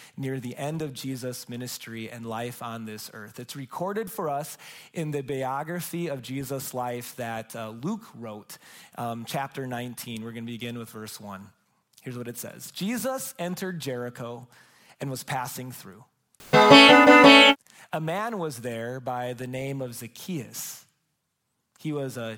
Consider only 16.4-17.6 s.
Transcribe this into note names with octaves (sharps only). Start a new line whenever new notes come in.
G#3 B3
A3 C#4
B3 D4
B3 D4
A3 C#4